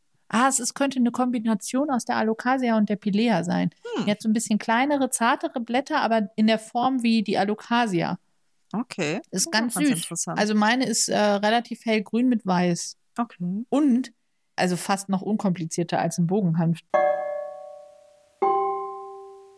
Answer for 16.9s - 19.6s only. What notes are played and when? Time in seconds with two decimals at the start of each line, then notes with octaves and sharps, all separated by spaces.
16.94 D5 D#5 F#5 C#6
18.42 G4 G5 C6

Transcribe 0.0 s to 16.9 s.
ah, es ist, könnte eine Kombination aus der Alocasia und der Pilea sein. Hm. Die hat so ein bisschen kleinere, zartere Blätter, aber in der Form wie die Alocasia. Okay. Ist ganz ganz süß. interessant. Also meine ist äh, relativ hellgrün mit weiß. Okay. Und, also fast noch unkomplizierter als ein Bogenhanf.